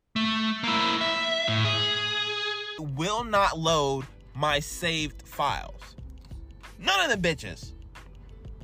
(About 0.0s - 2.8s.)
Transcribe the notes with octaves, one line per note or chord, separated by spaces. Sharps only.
A3
A#3 E4
E5
A2
G#4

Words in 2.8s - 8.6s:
will not load my saved files. None of the bitches.